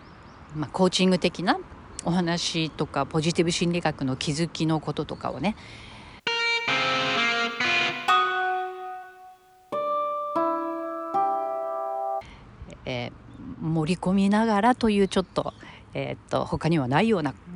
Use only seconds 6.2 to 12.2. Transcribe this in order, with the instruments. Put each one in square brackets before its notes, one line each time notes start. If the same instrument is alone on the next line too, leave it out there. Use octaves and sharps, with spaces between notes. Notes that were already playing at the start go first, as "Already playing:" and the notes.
[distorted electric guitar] A#4
C#3 C4
A#3
B3 F4
[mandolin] F#4 C#6 D#6
[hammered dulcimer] D5
E4
G4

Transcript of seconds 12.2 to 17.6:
えー、盛り込みながらというちょっと,、えー、っと他にはないような